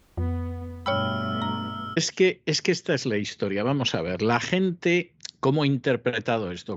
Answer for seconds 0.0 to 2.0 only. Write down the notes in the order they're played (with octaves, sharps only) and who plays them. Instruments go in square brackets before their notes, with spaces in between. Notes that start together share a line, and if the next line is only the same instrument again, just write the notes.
[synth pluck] F2 [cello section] B3
[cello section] G2 B2 A3 [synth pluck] C#5 G5 B5 [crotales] E6 F6
[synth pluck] A#5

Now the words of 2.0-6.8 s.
Es que, es que esta es la historia. Vamos a ver, la gente, ¿cómo ha interpretado esto?